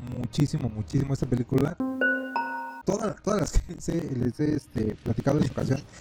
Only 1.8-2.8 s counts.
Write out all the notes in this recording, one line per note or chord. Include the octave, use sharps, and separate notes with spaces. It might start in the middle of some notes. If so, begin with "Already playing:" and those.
Already playing: C4
C5
A#5